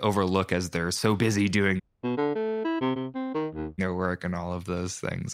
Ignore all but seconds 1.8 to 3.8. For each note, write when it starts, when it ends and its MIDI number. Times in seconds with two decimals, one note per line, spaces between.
2.03 2.13 47
2.17 2.32 50
2.35 2.63 57
2.64 2.80 64
2.81 2.94 48
2.96 3.07 48
3.15 3.30 60
3.34 3.48 51
3.54 3.67 39